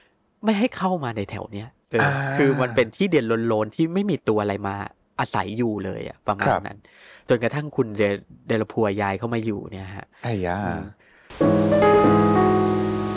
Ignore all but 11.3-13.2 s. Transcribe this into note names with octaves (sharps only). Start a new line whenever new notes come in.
G#2 E3 C#5
D5
G#4
G#4
G#2 E3
F#4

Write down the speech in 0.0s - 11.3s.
ไม่ให้เข้ามาในแถวเนี้ยเอออาคือมันเป็นที่เด่นโลนๆที่ไม่มีตัวอะไรมาอาศัยอยู่เลยอะประมาณครับนั้นจนกระทั่งคุณเดเดลพัวยายเข้ามาอยู่เนี่ยฮะไอ้ยาอืม